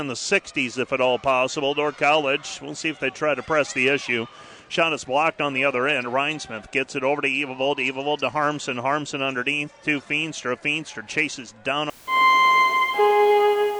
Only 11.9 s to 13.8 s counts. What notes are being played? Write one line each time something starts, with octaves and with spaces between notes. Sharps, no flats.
C6
G#4